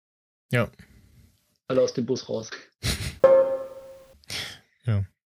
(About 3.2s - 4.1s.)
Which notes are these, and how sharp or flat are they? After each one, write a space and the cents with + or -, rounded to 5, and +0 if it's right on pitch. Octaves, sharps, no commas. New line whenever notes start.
C5 +35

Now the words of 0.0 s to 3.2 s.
Ja. Alle aus dem Bus raus.